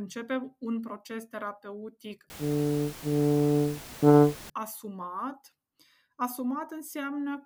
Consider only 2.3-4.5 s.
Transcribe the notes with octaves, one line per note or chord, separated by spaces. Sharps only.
D3
D3
D3